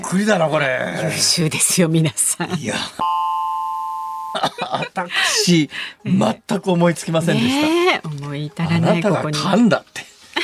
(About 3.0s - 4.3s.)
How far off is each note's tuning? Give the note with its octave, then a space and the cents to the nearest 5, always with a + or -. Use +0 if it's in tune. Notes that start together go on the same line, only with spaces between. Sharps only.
A5 +0 C6 +0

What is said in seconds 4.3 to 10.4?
私全く思いつきませんでした、思い至らないあなたが噛んだって